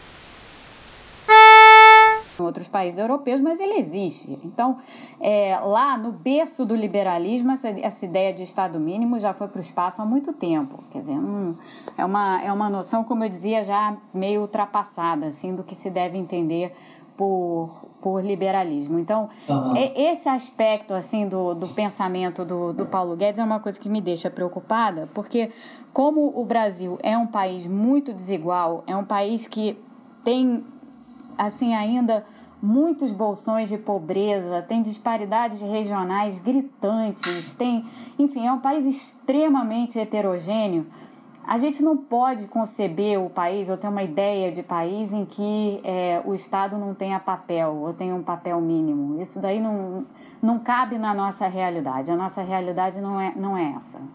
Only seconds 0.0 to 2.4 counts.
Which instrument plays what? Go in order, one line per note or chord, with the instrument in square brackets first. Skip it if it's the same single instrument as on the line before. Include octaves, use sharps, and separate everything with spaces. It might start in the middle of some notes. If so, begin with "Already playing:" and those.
[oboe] A4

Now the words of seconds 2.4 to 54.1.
outros países europeus, mas ele existe. Então, é, lá no berço do liberalismo, essa, essa ideia de Estado mínimo já foi para o espaço há muito tempo. Quer dizer, hum, é, uma, é uma noção, como eu dizia, já meio ultrapassada assim, do que se deve entender por, por liberalismo. Então, uhum. esse aspecto assim do, do pensamento do, do Paulo Guedes é uma coisa que me deixa preocupada, porque como o Brasil é um país muito desigual, é um país que tem assim ainda muitos bolsões de pobreza, tem disparidades regionais gritantes, tem, enfim, é um país extremamente heterogêneo. A gente não pode conceber o país ou ter uma ideia de país em que é, o Estado não tenha papel ou tenha um papel mínimo. Isso daí não, não cabe na nossa realidade. A nossa realidade não é, não é essa.